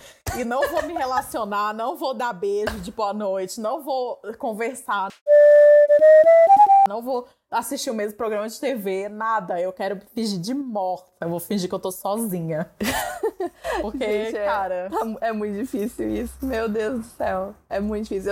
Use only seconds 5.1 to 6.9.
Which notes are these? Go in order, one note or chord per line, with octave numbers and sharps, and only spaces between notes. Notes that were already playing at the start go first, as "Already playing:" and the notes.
D5
D5
D#5
E5
G5
G#5
G5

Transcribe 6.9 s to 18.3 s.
não vou assistir o mesmo programa de TV, nada. Eu quero fingir de morta. Eu vou fingir que eu tô sozinha. Porque, Gente, é, cara. É, é, muito difícil isso. Meu Deus do céu. É muito difícil.